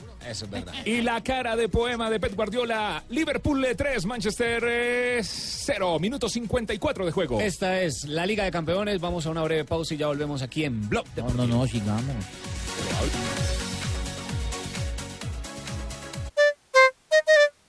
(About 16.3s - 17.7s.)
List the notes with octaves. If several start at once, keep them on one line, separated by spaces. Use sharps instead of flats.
D5
C5
D#5
D#5
D5